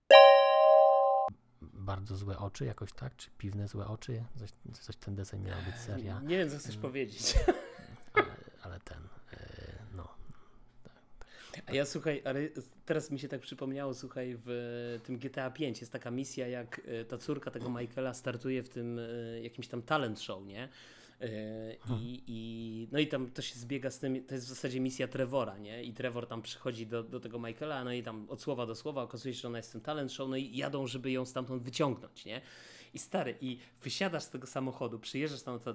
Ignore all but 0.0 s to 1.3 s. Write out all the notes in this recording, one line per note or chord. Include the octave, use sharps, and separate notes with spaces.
C#5 D#5 G5 C6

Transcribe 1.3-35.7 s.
bardzo złe oczy, jakoś tak? Czy piwne złe oczy? Coś, coś ten deseń miała być seria. Nie, nie wiem, co chcesz mm. powiedzieć ale ten, e, no. A ja słuchaj, ale teraz mi się tak przypomniało, słuchaj, w tym GTA 5 jest taka misja, jak e, ta córka tego Michaela startuje w tym e, jakimś tam talent show, nie? I, i, no i tam to się zbiega z tym, to jest w zasadzie misja Trevora, nie? I Trevor tam przychodzi do, do tego Michaela, no i tam od słowa do słowa okazuje się, że ona jest w tym talent show, no i jadą, żeby ją stamtąd wyciągnąć, nie? I stary, i wysiadasz z tego samochodu, przyjeżdżasz tam